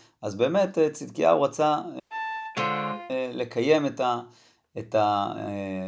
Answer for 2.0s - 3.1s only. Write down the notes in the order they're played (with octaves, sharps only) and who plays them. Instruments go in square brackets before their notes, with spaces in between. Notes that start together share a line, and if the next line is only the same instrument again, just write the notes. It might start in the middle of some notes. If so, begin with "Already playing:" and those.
[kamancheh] A5
[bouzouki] D3 C#5 [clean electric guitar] G#3 C5 [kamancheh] F4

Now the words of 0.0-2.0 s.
אז באמת אה, צדקיהו רצה